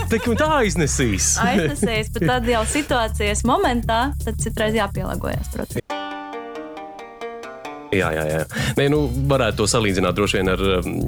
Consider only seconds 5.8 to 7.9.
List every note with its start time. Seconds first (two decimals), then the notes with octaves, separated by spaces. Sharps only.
5.90 G3 D4
6.11 G3
6.33 A#3
6.55 D#3
6.77 G3
6.99 A#3
7.21 A#3
7.43 C3
7.65 D3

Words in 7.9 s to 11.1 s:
Jā, jā, jā. Nē, nu, varētu to salīdzināt droši vien ar um,